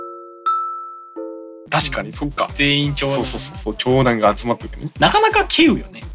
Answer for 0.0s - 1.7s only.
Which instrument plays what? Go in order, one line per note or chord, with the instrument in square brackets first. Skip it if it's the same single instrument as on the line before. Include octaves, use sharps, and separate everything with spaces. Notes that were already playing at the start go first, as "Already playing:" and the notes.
Already playing: [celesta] F4 A#4 C#5 E6
E6
E4 A4 C5